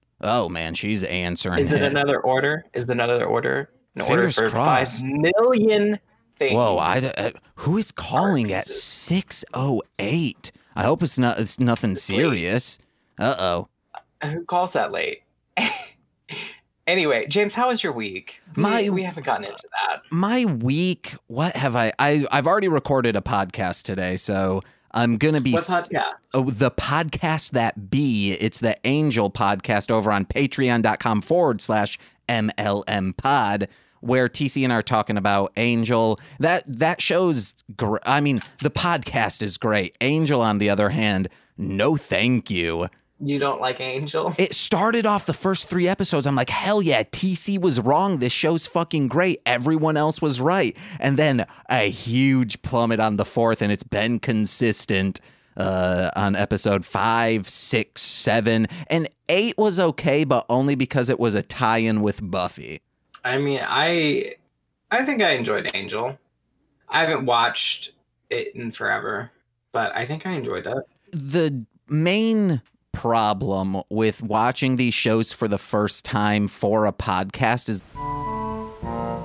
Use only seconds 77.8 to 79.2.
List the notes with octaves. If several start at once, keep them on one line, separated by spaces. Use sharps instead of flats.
E1 D3 B5
A3
D2 A#2 E3 F3 G3 A#5